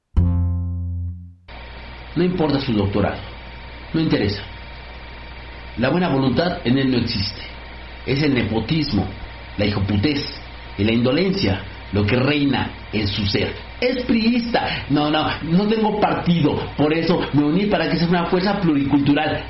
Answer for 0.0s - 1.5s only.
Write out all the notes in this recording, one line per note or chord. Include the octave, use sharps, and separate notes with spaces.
F2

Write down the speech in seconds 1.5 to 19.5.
no importa su doctorado, no interesa. La buena voluntad en él no existe. Es el nepotismo, la hijoputez y la indolencia lo que reina en su ser. Es priista. No, no, no tengo partido. Por eso me uní para que sea una fuerza pluricultural.